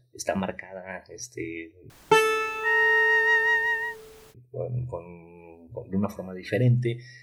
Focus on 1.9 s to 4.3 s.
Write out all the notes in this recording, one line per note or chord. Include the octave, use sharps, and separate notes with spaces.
A4
A#5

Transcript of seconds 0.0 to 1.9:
está marcada este,